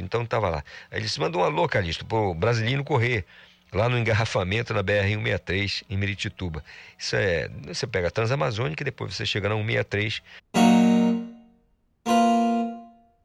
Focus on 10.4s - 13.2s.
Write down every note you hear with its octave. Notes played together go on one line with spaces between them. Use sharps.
A#2 F#3 A#3 D#4 F#4
A#3 F4 B4